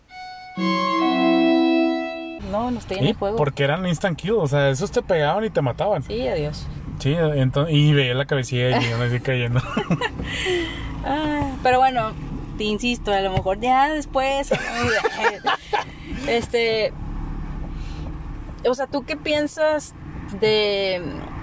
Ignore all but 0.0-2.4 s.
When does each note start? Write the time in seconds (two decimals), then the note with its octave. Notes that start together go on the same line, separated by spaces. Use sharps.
0.10 F#5
0.57 F#3 E4 C#5 C6
1.02 C4 E4 E5 F#5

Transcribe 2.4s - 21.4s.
No, no estoy en Sí, el juego. porque eran instant kill, o sea, esos te pegaban y te mataban. Sí, Sí, adiós. entonces, y veía la cabecilla y iban así cayendo. Ah, pero bueno, te insisto, a lo mejor ya después. este. O sea, ¿tú qué piensas de.